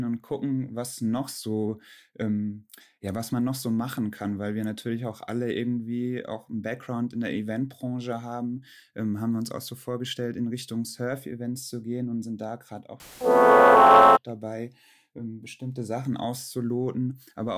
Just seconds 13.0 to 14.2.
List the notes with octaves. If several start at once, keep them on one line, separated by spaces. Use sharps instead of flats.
F2 C#3 F#3 A3 B3
C4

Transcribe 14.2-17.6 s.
dabei, ähm, bestimmte Sachen auszuloten, aber